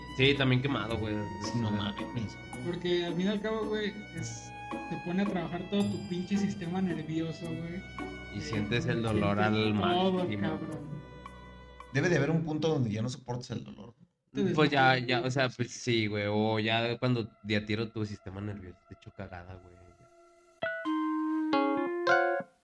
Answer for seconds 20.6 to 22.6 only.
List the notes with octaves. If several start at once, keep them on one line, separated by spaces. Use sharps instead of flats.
E5 F#6
D#4 C6
C#4 G#4
F4
C5 C#5 F5 F#5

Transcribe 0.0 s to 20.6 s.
Sí, también quemado, güey. No mames. Porque al fin y al cabo, güey, es, te pone a trabajar todo tu pinche sistema nervioso, güey. Y sientes el dolor Sientes al Todo, máximo. cabrón. Debe de haber un punto donde ya no soportes el dolor. Pues ya, ya, o sea, pues sí, güey. O ya cuando de a tiro tu sistema nervioso te echo cagada, güey.